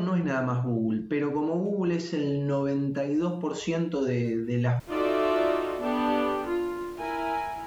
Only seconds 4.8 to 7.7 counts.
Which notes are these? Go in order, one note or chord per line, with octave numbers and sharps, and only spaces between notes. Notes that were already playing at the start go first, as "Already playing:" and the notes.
D#4 F4 F#4 A4 D5 E5
B3 D4 G4 A4
F4
E4 A#4 G#5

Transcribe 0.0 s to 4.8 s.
no es nada más Google, pero como Google es el 92% de, de las